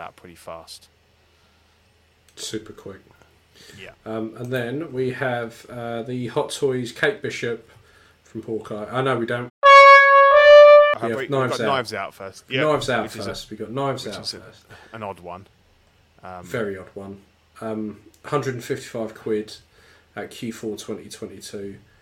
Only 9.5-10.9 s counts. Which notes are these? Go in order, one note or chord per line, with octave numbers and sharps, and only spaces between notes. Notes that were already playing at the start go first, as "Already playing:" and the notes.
C#5
D5